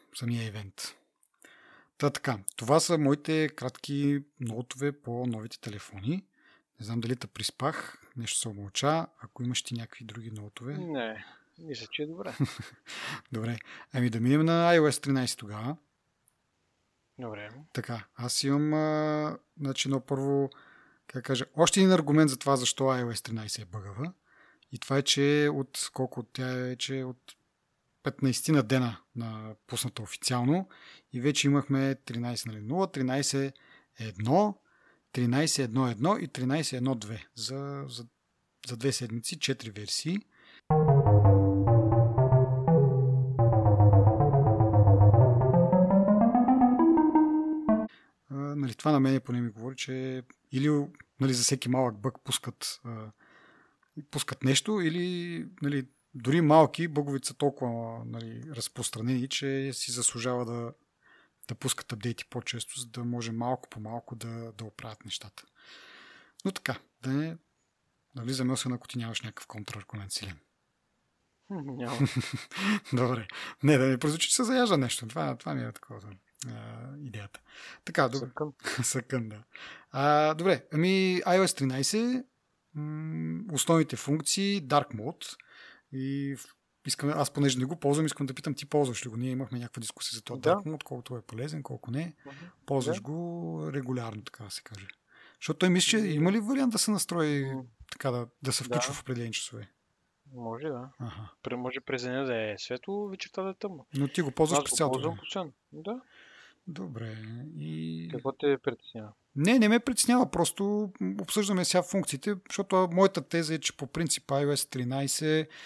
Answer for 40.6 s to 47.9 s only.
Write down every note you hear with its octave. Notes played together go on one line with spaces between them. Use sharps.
D#3
C#3
G#2
G2
A#2
A2
A#2
C3
C3
E3
C#3
C3
A#2
A2
G#2
G#2
G2
A2
D3
C#3
A2
A2
G#2
G2
G#2
A#2
C3
B2
C3
F3
F#3
G3
G#3
A#3
B3
C4
B3
E4
D#4
D#4
A3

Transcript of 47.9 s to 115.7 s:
А, нали, това на мен поне ми говори, че или нали, за всеки малък бък пускат, а, пускат нещо, или нали, дори малки бъговици са толкова нали, разпространени, че си заслужава да, да пускат апдейти по-често, за да може малко по малко да, да оправят нещата. Но така, да не навлизаме, освен ако ти нямаш някакъв контраргумент силен. Няма. добре. Не, да ми прозвучи, че се заяжда нещо. Това, това ми е такова а, идеята. Така, добре. Съкън. Съкън, да. А, добре, ами iOS 13 м- основните функции Dark Mode и искам, аз понеже не го ползвам, искам да питам ти ползваш ли го. Ние имахме някаква дискусия за това Да. Dark Mode, е полезен, колко не. Ползваш Да. го регулярно, така да се каже. Защото той мисля, че има ли вариант да се настрои така да, да се включва Да. в определени часове? Може да. Ага. Пре- Може през деня да е светло, вечерта да е тъмно. Но ти го ползваш през цялото време. Да. Добре. И... Какво те притеснява? Не, не ме притеснява, просто обсъждаме сега функциите, защото моята теза е, че по принцип iOS 13